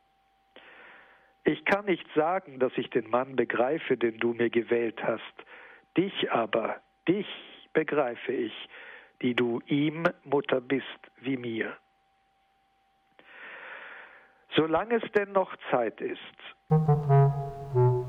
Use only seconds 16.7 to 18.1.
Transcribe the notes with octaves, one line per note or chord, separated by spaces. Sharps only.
D#3
D3
C#3
B2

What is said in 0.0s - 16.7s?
Ich kann nicht sagen, dass ich den Mann begreife, den du mir gewählt hast. Dich aber, dich begreife ich, die du ihm Mutter bist wie mir. Solange es denn noch Zeit ist,